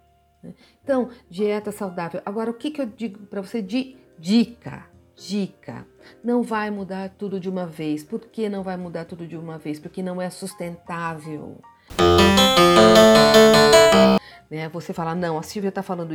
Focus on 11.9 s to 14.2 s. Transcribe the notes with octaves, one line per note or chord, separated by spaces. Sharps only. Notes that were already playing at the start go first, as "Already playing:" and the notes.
F2
G3
C4
F3
A2
A3
D3
A3
D3
E4
C2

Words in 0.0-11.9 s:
Né? Então, dieta saudável. Agora, o que, que eu digo para você de dica? Dica: não vai mudar tudo de uma vez. Por que não vai mudar tudo de uma vez? Porque não é sustentável.